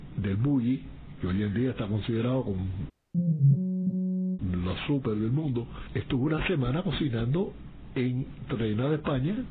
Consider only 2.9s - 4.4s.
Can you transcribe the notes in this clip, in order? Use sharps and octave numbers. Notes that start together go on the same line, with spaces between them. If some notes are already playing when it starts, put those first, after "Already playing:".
F3
D#3
C#3
F#3
F#3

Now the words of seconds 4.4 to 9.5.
la super del mundo, estuvo una semana cocinando en Reina de España,